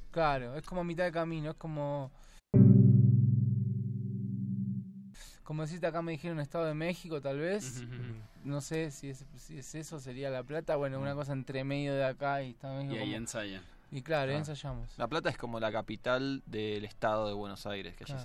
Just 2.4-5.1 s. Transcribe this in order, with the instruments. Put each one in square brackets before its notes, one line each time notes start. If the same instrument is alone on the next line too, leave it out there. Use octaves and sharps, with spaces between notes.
[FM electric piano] A2 C3 F#3 G3